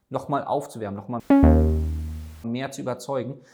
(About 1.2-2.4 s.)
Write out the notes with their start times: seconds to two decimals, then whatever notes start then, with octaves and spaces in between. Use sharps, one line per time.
1.30 C#4
1.43 D#2